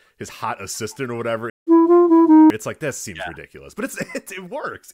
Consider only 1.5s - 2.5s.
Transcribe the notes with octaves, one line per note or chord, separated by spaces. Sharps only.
E4
F4
E4
D#4